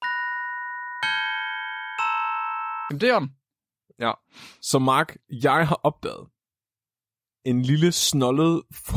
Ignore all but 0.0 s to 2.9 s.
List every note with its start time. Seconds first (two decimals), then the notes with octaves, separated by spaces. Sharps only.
0.02 B5 F#6 A#6
1.03 A5 F6 G6 G#6 C#7 G7
1.99 A5 A#5 C6 E6 E7